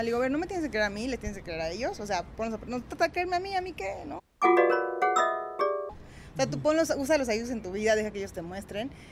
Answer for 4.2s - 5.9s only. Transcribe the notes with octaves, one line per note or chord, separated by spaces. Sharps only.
F4 F#4 A4 F#5 G#5 D6
F#4 G4 B4 D5 D#5 F5
A#4 C#5 B5
G#4 C#5 F#5
D#5 E5 B5 D#6 E6
G4 G#4 D5